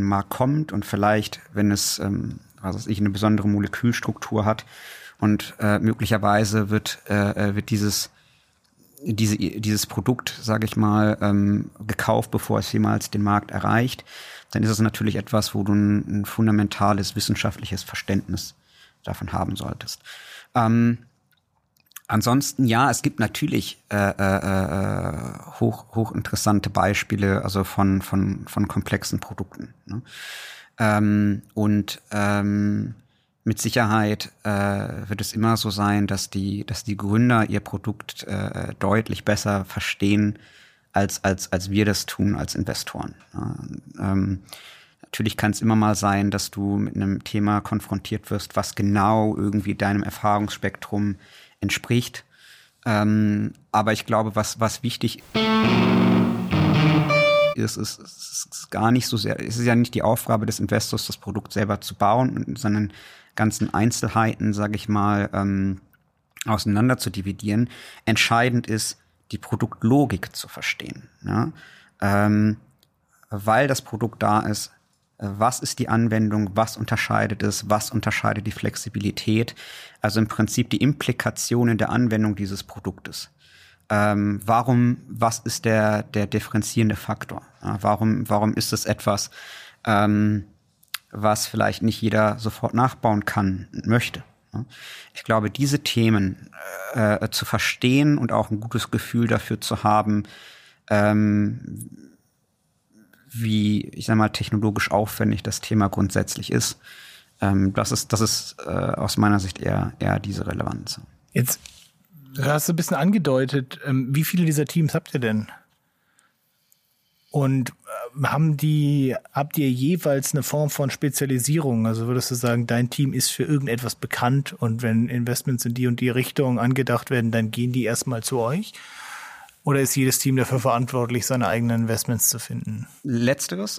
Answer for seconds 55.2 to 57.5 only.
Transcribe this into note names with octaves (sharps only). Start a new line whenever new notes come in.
A3
A#2 F#3
G2 D#3
D3 D#3
D5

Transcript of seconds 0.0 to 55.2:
Markt kommt und vielleicht, wenn es, ähm, was weiß ich, eine besondere Molekülstruktur hat und äh, möglicherweise wird, äh, äh wird dieses diese, dieses Produkt, sage ich mal, ähm, gekauft, bevor es jemals den Markt erreicht, dann ist es natürlich etwas, wo du ein, ein fundamentales wissenschaftliches Verständnis davon haben solltest. Ähm, ansonsten, ja, es gibt natürlich äh, äh, äh, hoch, hochinteressante Beispiele, also von, von, von komplexen Produkten. Ne? Ähm, und ähm, mit Sicherheit äh, wird es immer so sein, dass die, dass die Gründer ihr Produkt äh, deutlich besser verstehen, als, als, als wir das tun als Investoren. Ähm, natürlich kann es immer mal sein, dass du mit einem Thema konfrontiert wirst, was genau irgendwie deinem Erfahrungsspektrum entspricht. Ähm, aber ich glaube, was, was wichtig